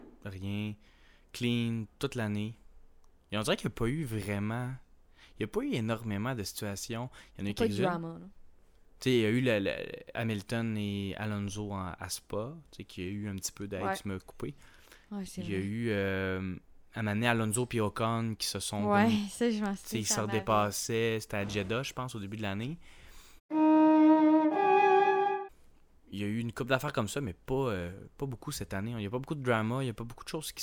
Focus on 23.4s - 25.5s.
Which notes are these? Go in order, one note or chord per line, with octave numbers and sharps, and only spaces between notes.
D#4
G4 G#5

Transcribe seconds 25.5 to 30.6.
Il y a eu une couple d'affaires comme ça, mais pas, euh, pas beaucoup cette année. Il n'y a pas beaucoup de drama, il n'y a pas beaucoup de choses qui